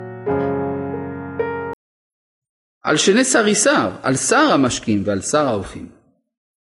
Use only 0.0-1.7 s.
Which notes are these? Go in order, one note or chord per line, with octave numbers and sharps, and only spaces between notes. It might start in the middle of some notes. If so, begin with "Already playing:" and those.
Already playing: A#2 F#3 F#4
F#2 C#3 F3 G#3
A#4
A#4